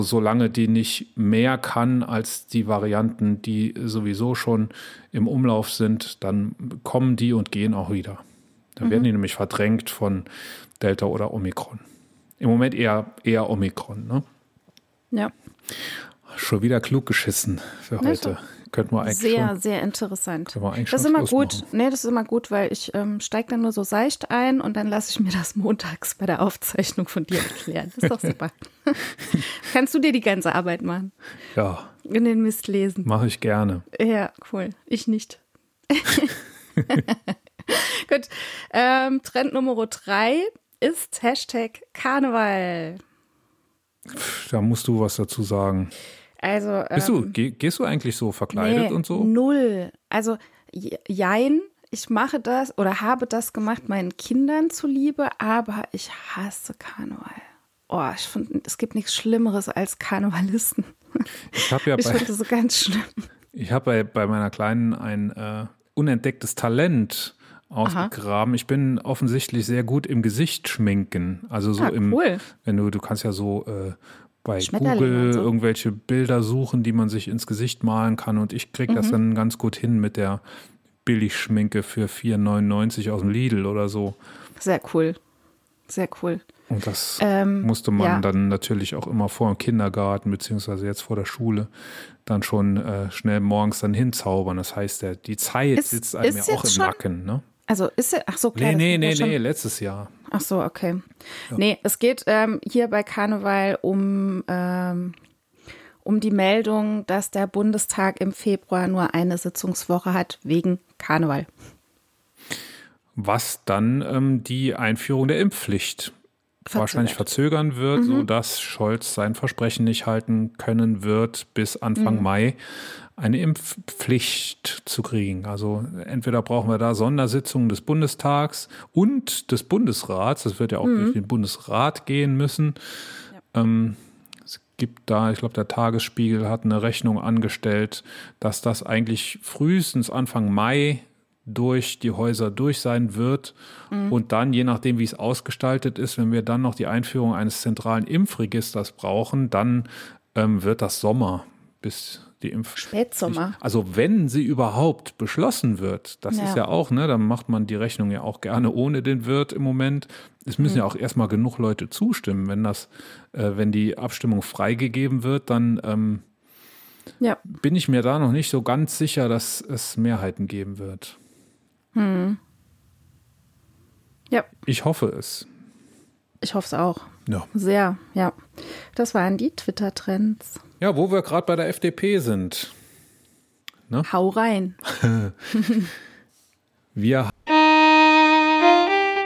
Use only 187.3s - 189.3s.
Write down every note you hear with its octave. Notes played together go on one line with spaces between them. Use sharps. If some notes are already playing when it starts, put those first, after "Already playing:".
D#4
F4
G4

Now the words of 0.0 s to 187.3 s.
solange die nicht mehr kann als die Varianten, die sowieso schon im Umlauf sind, dann kommen die und gehen auch wieder. Dann mhm. werden die nämlich verdrängt von Delta oder Omikron. Im Moment eher, eher Omikron, ne? Ja. Schon wieder klug geschissen für heute. Könnten wir eigentlich sehr, schon, sehr interessant. das ist immer gut. Machen. Nee, das ist immer gut, weil ich ähm, steige dann nur so seicht ein und dann lasse ich mir das montags bei der Aufzeichnung von dir erklären. Das ist doch super. Kannst du dir die ganze Arbeit machen? Ja. In den Mist lesen. Mache ich gerne. Ja, cool. Ich nicht. gut. Ähm, Trend Nummer drei ist Hashtag Karneval. Da musst du was dazu sagen. Also. Bist ähm, du, gehst du eigentlich so verkleidet nee, und so? Null. Also, jein, ich mache das oder habe das gemacht meinen Kindern zuliebe, aber ich hasse Karneval. Oh, ich finde, es gibt nichts Schlimmeres als Karnevalisten. Ich habe ja ich finde das so ganz schlimm. Ich habe bei, bei meiner Kleinen ein äh, unentdecktes Talent ausgegraben. Aha. Ich bin offensichtlich sehr gut im Gesicht schminken. Also so ah, im, cool. wenn du, du kannst ja so äh, bei Google so. irgendwelche Bilder suchen, die man sich ins Gesicht malen kann und ich krieg mhm. das dann ganz gut hin mit der Billigschminke für 4,99 aus dem Lidl oder so. Sehr cool. Sehr cool. Und das ähm, musste man ja. dann natürlich auch immer vor dem Kindergarten, beziehungsweise jetzt vor der Schule, dann schon äh, schnell morgens dann hinzaubern. Das heißt, der, die Zeit ist, sitzt einem ja auch im schon, Nacken. Ne? Also ist er, ach so, klar. Nee, nee, nee, nee, letztes Jahr. Ach so, okay. Ja. Nee, es geht ähm, hier bei Karneval um, ähm, um die Meldung, dass der Bundestag im Februar nur eine Sitzungswoche hat wegen Karneval. Was dann ähm, die Einführung der Impfpflicht Verzögert. wahrscheinlich verzögern wird, mhm. so dass Scholz sein Versprechen nicht halten können wird bis Anfang mhm. Mai eine Impfpflicht zu kriegen. Also entweder brauchen wir da Sondersitzungen des Bundestags und des Bundesrats. Das wird ja auch mhm. durch den Bundesrat gehen müssen. Ja. Ähm, gibt da, ich glaube, der Tagesspiegel hat eine Rechnung angestellt, dass das eigentlich frühestens Anfang Mai durch die Häuser durch sein wird. Mhm. Und dann, je nachdem, wie es ausgestaltet ist, wenn wir dann noch die Einführung eines zentralen Impfregisters brauchen, dann ähm, wird das Sommer, bis die Impf. Spätsommer. Also wenn sie überhaupt beschlossen wird, das ja. ist ja auch, ne, dann macht man die Rechnung ja auch gerne ohne den Wirt im Moment. Es müssen mhm. ja auch erstmal genug Leute zustimmen. Wenn das, äh, wenn die Abstimmung freigegeben wird, dann ähm, ja. bin ich mir da noch nicht so ganz sicher, dass es Mehrheiten geben wird. Hm. Ja. Ich hoffe es. Ich hoffe es auch. Ja. Sehr, ja. Das waren die Twitter-Trends. Ja, wo wir gerade bei der FDP sind. Ne? Hau rein. wir